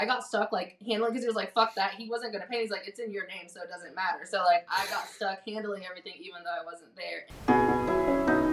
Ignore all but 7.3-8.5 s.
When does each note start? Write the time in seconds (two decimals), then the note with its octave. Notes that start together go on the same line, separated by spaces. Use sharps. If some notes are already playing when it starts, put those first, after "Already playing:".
7.48 B2 G#4
7.68 B2
7.87 F#3 E4
8.08 C#4
8.27 B2 D#4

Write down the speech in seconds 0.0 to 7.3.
I got stuck like handling because he was like fuck that he wasn't gonna pay. He's like it's in your name so it doesn't matter. So like I got stuck handling everything even though I wasn't there.